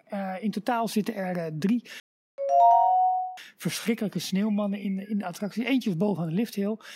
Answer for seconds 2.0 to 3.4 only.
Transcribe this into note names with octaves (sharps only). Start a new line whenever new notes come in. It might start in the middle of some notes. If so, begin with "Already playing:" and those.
C#5
F5
A#5
F#5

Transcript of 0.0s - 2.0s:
Eh, in totaal zitten er drie